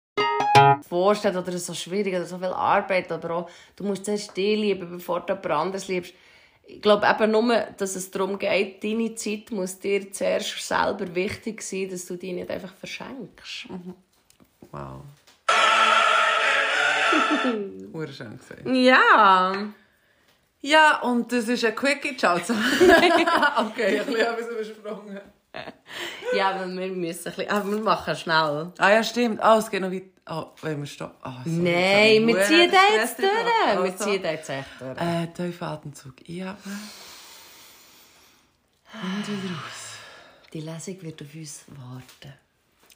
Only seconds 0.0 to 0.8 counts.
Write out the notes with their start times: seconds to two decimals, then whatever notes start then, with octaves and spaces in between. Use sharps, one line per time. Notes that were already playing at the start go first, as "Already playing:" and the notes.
0.17 G#4 A#5
0.40 G#5
0.55 C#3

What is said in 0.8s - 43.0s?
vorstellt oder so schwierig oder so viel Arbeit, aber auch, du musst zuerst dich lieben, bevor du jemand anderes liebst. Ich glaube eben nur, dass es darum geht, deine Zeit muss dir zuerst selber wichtig sein, dass du die nicht einfach verschenkst. Wow. Hure schön gesagt. Ja. Ja, und das ist ein Quickie. Ciao zusammen. okay, ein bisschen habe ich es übersprungen. Ja, aber wir müssen ein bisschen... Aber wir machen schnell. Ah ja, stimmt. Ah, es geht noch weit. Ah, wollen wir stoppen? Ah, sorry, Nein, wir ziehen den jetzt durch. gemacht. Wir Also, ziehen den jetzt echt durch. Äh, tiefer Atemzug. Ja. Und wieder raus. Die Lesung wird auf uns warten.